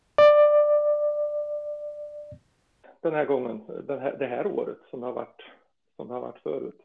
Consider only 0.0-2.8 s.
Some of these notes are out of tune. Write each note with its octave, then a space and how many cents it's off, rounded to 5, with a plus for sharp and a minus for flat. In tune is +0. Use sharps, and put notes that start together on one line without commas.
D5 +15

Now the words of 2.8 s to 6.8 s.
den här gången, den här, det här året som det har varit, som det har varit förut.